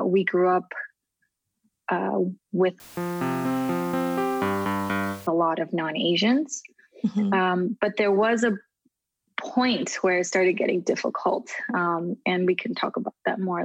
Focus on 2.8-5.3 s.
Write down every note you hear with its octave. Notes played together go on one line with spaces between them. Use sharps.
F3
C3
C4
F3
C4
G4
G2
G2
G2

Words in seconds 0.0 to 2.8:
we grew up uh, with